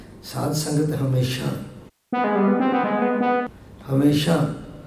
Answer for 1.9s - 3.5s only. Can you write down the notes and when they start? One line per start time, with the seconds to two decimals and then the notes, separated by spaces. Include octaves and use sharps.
2.13 B3
2.24 G#3
2.35 G3
2.48 B3
2.60 C4
2.72 B3
2.84 G#3
3.02 B3
3.21 B3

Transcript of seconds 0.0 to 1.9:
ਸਾਧ ਸੰਗਤ ਹਮੇਸ਼ਾ